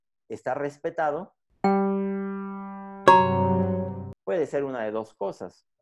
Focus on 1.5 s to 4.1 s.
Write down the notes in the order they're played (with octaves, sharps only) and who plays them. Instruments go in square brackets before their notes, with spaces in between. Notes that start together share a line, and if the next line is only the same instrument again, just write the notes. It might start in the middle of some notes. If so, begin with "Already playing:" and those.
[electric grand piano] G3 [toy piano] G5
[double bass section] G2 C3 F#3 [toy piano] F#4 A#5 D6 [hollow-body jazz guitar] C#5